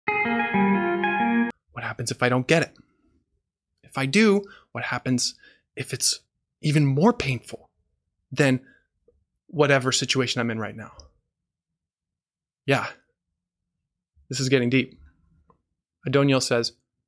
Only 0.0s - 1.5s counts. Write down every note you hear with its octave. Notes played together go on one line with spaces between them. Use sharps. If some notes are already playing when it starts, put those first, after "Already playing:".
G#4
A#3
G#5
G3
F4
G#5
A#3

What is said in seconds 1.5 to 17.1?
what happens if I don't get it? If I do, what happens if it's even more painful than whatever situation I'm in right now. Yeah, this is getting deep. Adoniel says,